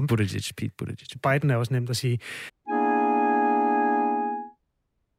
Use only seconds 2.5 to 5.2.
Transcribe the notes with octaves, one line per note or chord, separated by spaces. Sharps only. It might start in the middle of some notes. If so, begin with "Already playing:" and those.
A#3 B3 D4 E4 G#4 G#5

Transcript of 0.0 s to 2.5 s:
Pete Buttigieg, Pete Buttigieg. Biden er også nemt at sige.